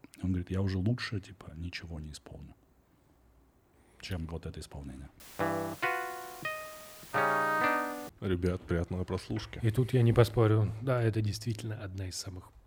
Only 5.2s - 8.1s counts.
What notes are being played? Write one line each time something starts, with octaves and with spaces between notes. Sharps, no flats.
G2 E3
F4 F#4 B4
D#5
C#3 G3 C#4 D#4
B3 D4